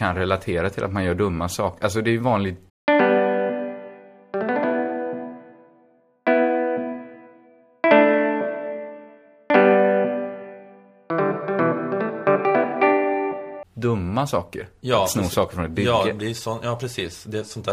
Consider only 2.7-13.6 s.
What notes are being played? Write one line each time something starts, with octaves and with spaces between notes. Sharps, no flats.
D4
G3 B3
G3
A3
B3
D4
B3 E4
B3 E4
E4
A3 D4
D4
G3 B3
E3
D3 G3
G3
B2 E3
G3
E3 A3
D3 G3
G4
B3 E4
D4 G4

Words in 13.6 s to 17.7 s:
dumma saker. att sno precis. saker från ett bygge. Ja, det är sån, ja, precis. Det, sånt där